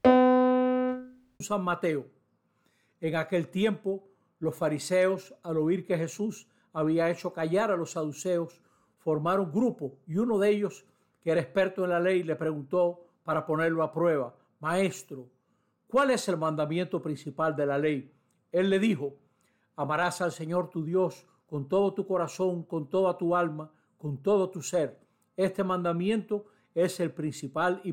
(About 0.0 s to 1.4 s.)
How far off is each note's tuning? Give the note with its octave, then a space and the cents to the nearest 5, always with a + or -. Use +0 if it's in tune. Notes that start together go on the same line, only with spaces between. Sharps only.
B3 +45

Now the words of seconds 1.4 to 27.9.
San Mateo. En aquel tiempo, los fariseos, al oír que Jesús había hecho callar a los saduceos, formaron grupo y uno de ellos, que era experto en la ley, le preguntó para ponerlo a prueba, Maestro, ¿cuál es el mandamiento principal de la ley? Él le dijo, amarás al Señor tu Dios con todo tu corazón, con toda tu alma, con todo tu ser. Este mandamiento es el principal y